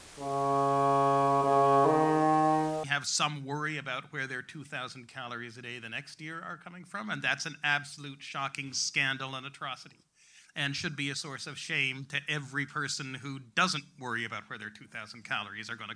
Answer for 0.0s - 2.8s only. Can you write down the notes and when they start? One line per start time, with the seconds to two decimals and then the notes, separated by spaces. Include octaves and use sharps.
0.19 C#3
1.44 C#3
1.85 D#3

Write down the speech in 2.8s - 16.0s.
have some worry about where their 2,000 calories a day the next year are coming from, and that's an absolute shocking scandal and atrocity and should be a source of shame to every person who doesn't worry about where their 2,000 calories are going to